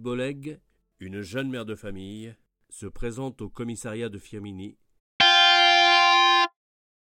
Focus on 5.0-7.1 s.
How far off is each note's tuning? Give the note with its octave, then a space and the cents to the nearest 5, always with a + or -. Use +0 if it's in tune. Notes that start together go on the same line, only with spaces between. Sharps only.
F4 -5 G5 +0